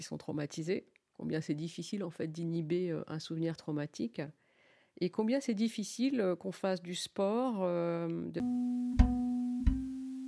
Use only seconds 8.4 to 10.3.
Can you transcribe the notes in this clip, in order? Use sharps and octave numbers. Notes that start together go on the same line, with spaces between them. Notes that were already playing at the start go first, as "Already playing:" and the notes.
Already playing: B3
B3
C4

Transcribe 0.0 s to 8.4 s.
sont traumatisées, combien c'est difficile en fait d'inhiber euh, un souvenir traumatique et combien c'est difficile euh, qu'on fasse du sport, de